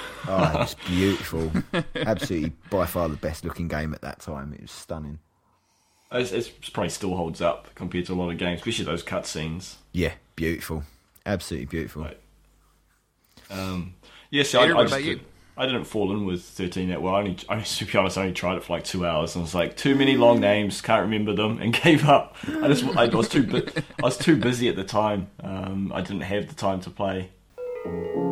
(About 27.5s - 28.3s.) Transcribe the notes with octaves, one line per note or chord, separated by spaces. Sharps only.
B4
A#4
A4
F2 G#4
G#4
C#3 F3